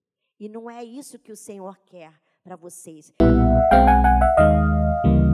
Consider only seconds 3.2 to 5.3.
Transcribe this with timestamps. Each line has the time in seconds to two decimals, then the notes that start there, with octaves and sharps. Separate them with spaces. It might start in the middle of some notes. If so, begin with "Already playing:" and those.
Already playing: B1 A#2 G3 B3 E4 E5 F#5
3.71 B1 B2 G#3 C4 F5 G5
3.87 F#5 G#5
4.04 F#5 G#5
4.21 E5 F#5
4.37 D#2 D#3 G#3 D#5 F5
5.04 D2 C#3 E3 G3 A#3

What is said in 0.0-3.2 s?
E não é isso que o Senhor quer para vocês.